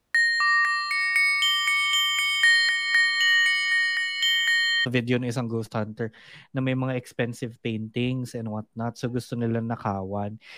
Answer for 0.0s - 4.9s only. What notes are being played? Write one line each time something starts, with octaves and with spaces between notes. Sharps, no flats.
A#6
D6
A#6
C#7
C#7
G7
C#7
G7
C#7
A#6
A#6
A#6
F#7
C#7
A#6
A#6
G7
A#6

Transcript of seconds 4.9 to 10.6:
video ng isang ghost hunter, na may mga expensive paintings and whatnot. So gusto nila nakawan.